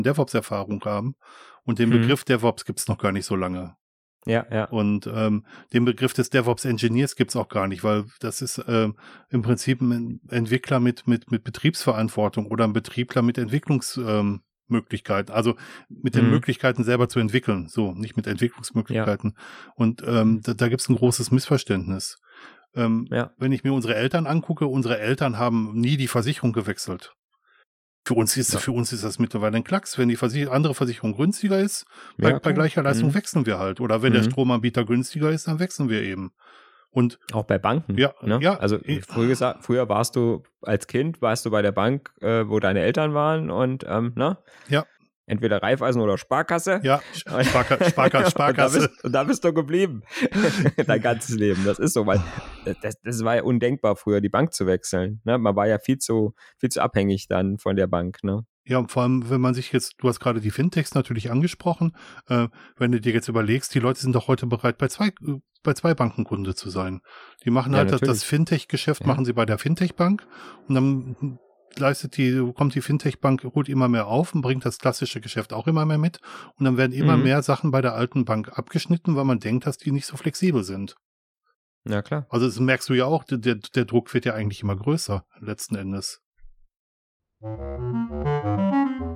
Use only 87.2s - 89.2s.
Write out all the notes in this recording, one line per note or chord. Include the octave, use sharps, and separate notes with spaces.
A2
C#2
B2
A#3
D2
D3
G#2
G3
C#4
C4
E2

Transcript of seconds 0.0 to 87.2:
DevOps-Erfahrung haben. Und den hm. Begriff DevOps gibt's noch gar nicht so lange. Ja, ja. Und ähm, den Begriff des DevOps-Engineers gibt's auch gar nicht, weil das ist ähm, im Prinzip ein Entwickler mit, mit, mit Betriebsverantwortung oder ein Betriebler mit Entwicklungsmöglichkeiten, ähm, also mit den mhm. Möglichkeiten selber zu entwickeln, so, nicht mit Entwicklungsmöglichkeiten. Ja. Und ähm, da, da gibt ein großes Missverständnis. Ähm, ja. Wenn ich mir unsere Eltern angucke, unsere Eltern haben nie die Versicherung gewechselt. Für uns ist, ja. für uns ist das mittlerweile ein Klacks. Wenn die Versich andere Versicherung günstiger ist, bei, bei gleicher Leistung mhm. wechseln wir halt. Oder wenn mhm. der Stromanbieter günstiger ist, dann wechseln wir eben. Und auch bei Banken. Ja, ne? ja. Also früher, gesagt, früher warst du als Kind, warst du bei der Bank, äh, wo deine Eltern waren und ähm, ne? Ja entweder Raiffeisen oder Sparkasse. Ja, Sparkasse, Sparkasse. Sparkasse. und, da bist, und da bist du geblieben. Dein ganzes Leben. Das ist so, weil das, das war ja undenkbar früher, die Bank zu wechseln. Ne? Man war ja viel zu, viel zu abhängig dann von der Bank. Ne? Ja, und vor allem, wenn man sich jetzt, du hast gerade die Fintechs natürlich angesprochen, äh, wenn du dir jetzt überlegst, die Leute sind doch heute bereit, bei zwei, bei zwei Banken Kunde zu sein. Die machen ja, halt natürlich. das, das Fintech-Geschäft, ja. machen sie bei der Fintech-Bank und dann leistet die, kommt die Fintech-Bank, holt immer mehr auf und bringt das klassische Geschäft auch immer mehr mit. Und dann werden immer mhm. mehr Sachen bei der alten Bank abgeschnitten, weil man denkt, dass die nicht so flexibel sind. Ja, klar. Also das merkst du ja auch, der, der Druck wird ja eigentlich immer größer, letzten Endes.